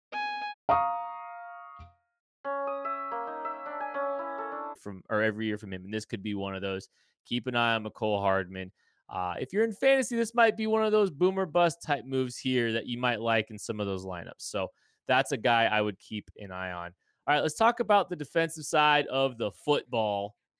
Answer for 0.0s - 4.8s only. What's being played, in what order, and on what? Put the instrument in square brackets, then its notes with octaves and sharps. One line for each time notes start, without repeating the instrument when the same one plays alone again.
[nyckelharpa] G#5
[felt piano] F5 A#5 C#6 D#6
[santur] C#4
D#6
E5
A#3
D#4
E5
D4
G#5
C#4
E4
A4
D4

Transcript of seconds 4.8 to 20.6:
from or every year from him, and this could be one of those. Keep an eye on Mecole Hardman. Uh, if you're in fantasy, this might be one of those boomer bust type moves here that you might like in some of those lineups. So that's a guy I would keep an eye on. All right, let's talk about the defensive side of the football.